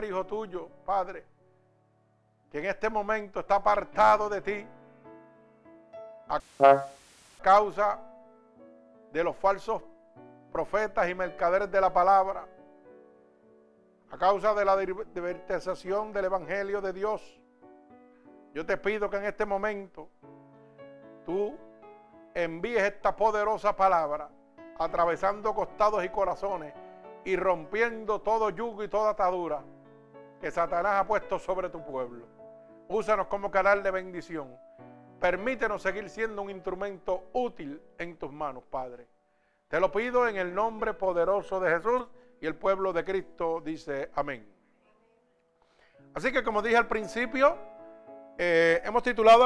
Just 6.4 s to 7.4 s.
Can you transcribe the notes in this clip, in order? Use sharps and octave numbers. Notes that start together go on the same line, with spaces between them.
C#3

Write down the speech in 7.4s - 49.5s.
causa de los falsos profetas y mercaderes de la palabra, a causa de la divertización del Evangelio de Dios. Yo te pido que en este momento tú envíes esta poderosa palabra, atravesando costados y corazones y rompiendo todo yugo y toda atadura que Satanás ha puesto sobre tu pueblo. Úsanos como canal de bendición. Permítenos seguir siendo un instrumento útil en tus manos, Padre. Te lo pido en el nombre poderoso de Jesús y el pueblo de Cristo dice amén. Así que como dije al principio, eh, hemos titulado